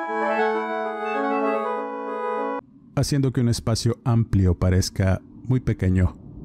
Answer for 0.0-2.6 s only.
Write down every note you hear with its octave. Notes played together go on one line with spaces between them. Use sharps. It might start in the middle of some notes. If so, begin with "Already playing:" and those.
Already playing: E4 G#5
A3
A4 D5
E5
A3 F#5
E4
A3
G#4
A3 A5
C#4 G#5
F#5
A3 E5
G#4 E5
C#5
A3 B4
C#4
A3
G#4
A3
C#4